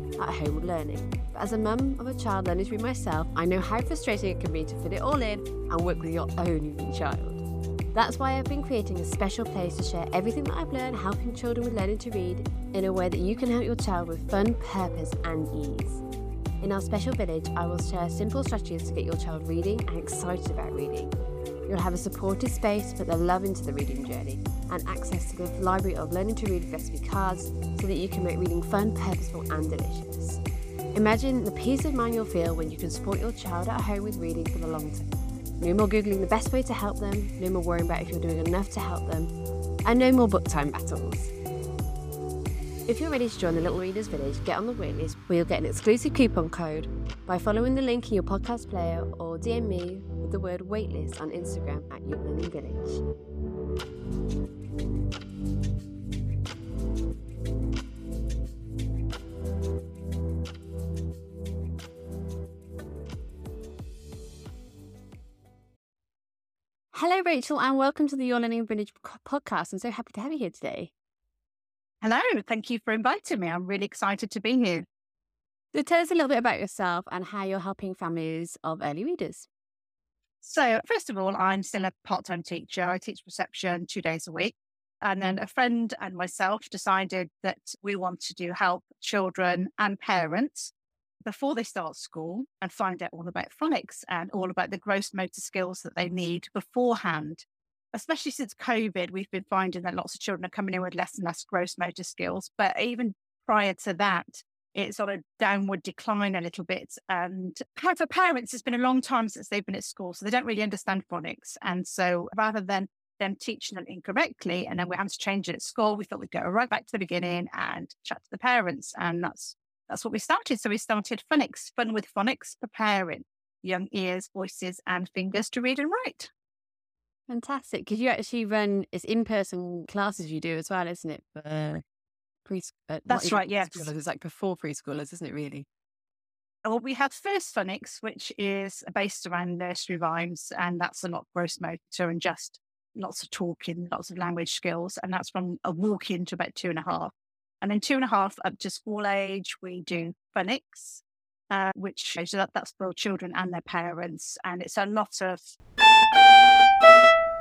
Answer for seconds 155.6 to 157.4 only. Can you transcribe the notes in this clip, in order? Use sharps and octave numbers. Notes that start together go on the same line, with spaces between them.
A5
G5
E5